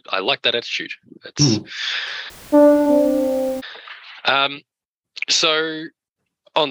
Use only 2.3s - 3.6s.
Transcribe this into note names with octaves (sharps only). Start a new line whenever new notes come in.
D4
C4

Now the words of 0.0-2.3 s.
I like that attitude. That's, mm.